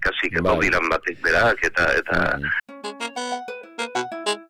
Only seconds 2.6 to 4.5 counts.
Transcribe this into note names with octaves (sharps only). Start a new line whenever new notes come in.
C#4
G#3 C#4
A#3 C#5
B3 F#5
F#5
B4
E4
A#3 B4
B2 F#5
E4
G#3 E4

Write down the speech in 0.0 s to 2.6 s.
kasik, Bob Dylan batek berak, eta, eta,